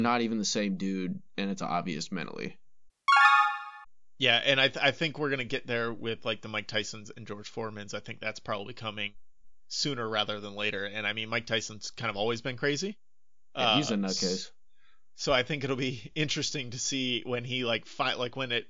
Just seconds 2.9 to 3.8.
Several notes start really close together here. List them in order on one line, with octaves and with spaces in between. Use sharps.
C#6 F6 G#5 A6 D#6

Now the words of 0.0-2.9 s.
not even the same dude, and it's obvious mentally.